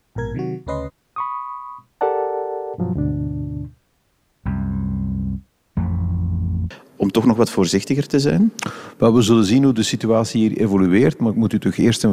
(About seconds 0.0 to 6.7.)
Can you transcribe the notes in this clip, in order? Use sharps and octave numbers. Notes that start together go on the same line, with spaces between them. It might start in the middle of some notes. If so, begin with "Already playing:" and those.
A#1 G#2 B2 A#4 G#6
C3 D#3 F#3 F#4
D2 C#3 C#4 B4 D#5 C6
B5 C#6 D#6
G4 A4 A#4 D5 F#5 A5
G2 B2 F3 F#3
D2 G#2 B2 D3 D4
C2 F#2
A1 F2 A3